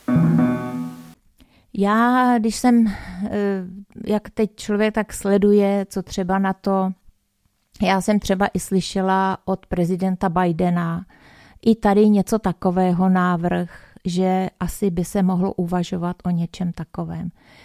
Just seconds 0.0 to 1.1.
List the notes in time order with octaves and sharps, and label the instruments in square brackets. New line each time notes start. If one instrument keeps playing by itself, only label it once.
[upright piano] B2
[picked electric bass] E3
[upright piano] A#2
[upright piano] B2 [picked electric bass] B3